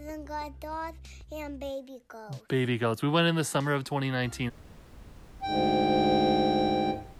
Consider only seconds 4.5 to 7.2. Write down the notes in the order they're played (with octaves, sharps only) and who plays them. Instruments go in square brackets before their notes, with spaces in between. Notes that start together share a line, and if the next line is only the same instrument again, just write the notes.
[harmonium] D2 G#2 G5